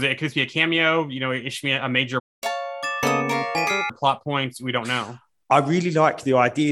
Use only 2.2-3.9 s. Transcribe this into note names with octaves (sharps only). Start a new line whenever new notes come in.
C#5 F5 A5
D6 A6 E7
C#3 A#3 B3 A4 D#5 D#6 C#7
A#4 C#5 F5
E3 G#5 B6 D#7
G3 G#4 D6 F6 C7 C#7